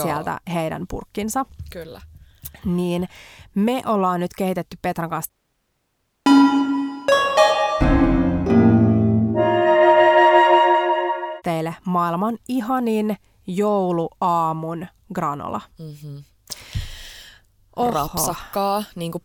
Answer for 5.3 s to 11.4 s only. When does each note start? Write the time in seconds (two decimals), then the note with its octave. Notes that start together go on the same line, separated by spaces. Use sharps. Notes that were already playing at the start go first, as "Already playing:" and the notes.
6.26 C#4 B5
7.08 C#5 C#6
7.37 D#5 G#5 D6
7.81 D3 C4 C#4 E4
8.04 F2
8.46 F2 A2 A#3 C#4 G4
9.34 F4 C#5 D#5 A#5